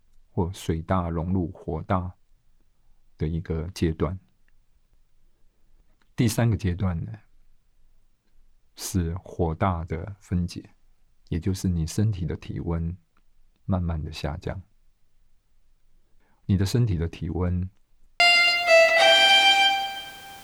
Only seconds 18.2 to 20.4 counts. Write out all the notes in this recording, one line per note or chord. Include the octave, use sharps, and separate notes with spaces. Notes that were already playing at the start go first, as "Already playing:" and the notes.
Already playing: F5
E5
G5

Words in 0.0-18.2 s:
或水大融入火大的一个阶段。第三个阶段呢，是火大的分解，也就是你身体的体温慢慢的下降，你的身体的体温